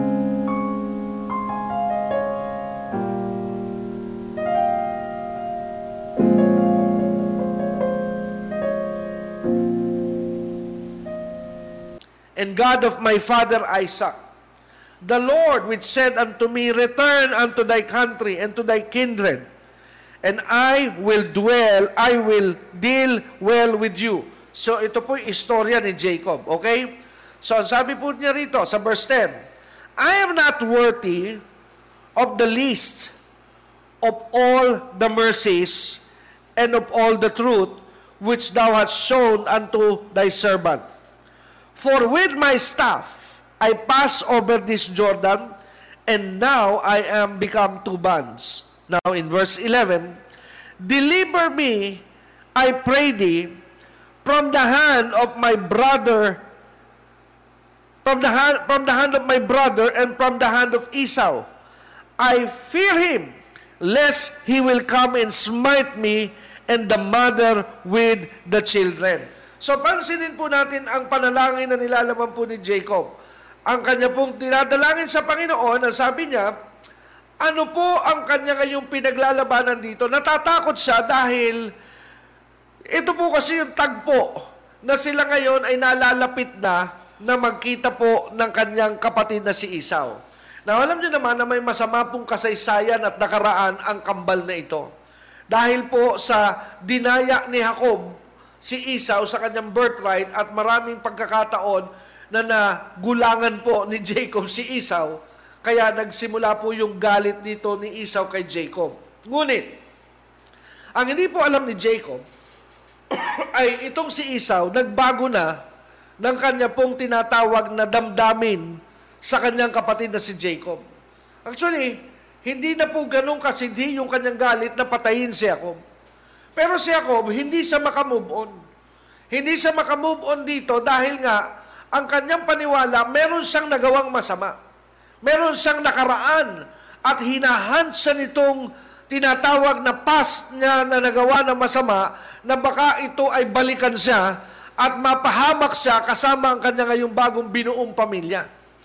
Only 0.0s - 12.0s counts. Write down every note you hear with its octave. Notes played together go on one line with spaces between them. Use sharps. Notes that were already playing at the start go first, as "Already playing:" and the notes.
Already playing: C#3 G#3 C4
C#6
C6
G#5
F5
D#5
C#5
A#2 G3 A#3 G5
D#5
F5
G5
F5
A#2 F3 G#3 C4
C#5
F5
C#5
C#5
C#5
C5
C#5
C#5
C5
D#5
C#5
A#2 F3 C4
D#5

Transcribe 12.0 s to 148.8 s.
and God of my father Isaac, the Lord which said unto me, Return unto thy country and to thy kindred, and I will dwell, I will deal well with you. So ito po yung istorya ni Jacob, okay? So sabi po niya rito sa verse 10, I am not worthy of the least of all the mercies and of all the truth which thou hast shown unto thy servant. For with my staff I pass over this Jordan, and now I am become two bands. Now in verse 11, Deliver me, I pray thee, from the hand of my brother, from the hand, from the hand of my brother, and from the hand of Esau. I fear him, lest he will come and smite me and the mother with the children. So pansinin po natin ang panalangin na nilalaman po ni Jacob. Ang kanya pong tinadalangin sa Panginoon, ang sabi niya, ano po ang kanya ngayong pinaglalabanan dito? Natatakot siya dahil ito po kasi yung tagpo na sila ngayon ay nalalapit na na magkita po ng kanyang kapatid na si Isaw. Now, alam niyo naman na may masama pong kasaysayan at nakaraan ang kambal na ito. Dahil po sa dinaya ni Jacob, si Esau sa kanyang birthright at maraming pagkakataon na nagulangan po ni Jacob si Esau, kaya nagsimula po yung galit nito ni Esau kay Jacob. Ngunit, ang hindi po alam ni Jacob, ay itong si Esau, nagbago na ng kanya pong tinatawag na damdamin sa kanyang kapatid na si Jacob. Actually, hindi na po ganun kasindi yung kanyang galit na patayin si Jacob. Pero si Jacob, hindi siya makamove on. Hindi siya makamove on dito dahil nga, ang kanyang paniwala, meron siyang nagawang masama. Meron siyang nakaraan at hinahunt siya nitong tinatawag na past niya na nagawa ng masama na baka ito ay balikan siya at mapahamak siya kasama ang kanya ngayong bagong binuong pamilya.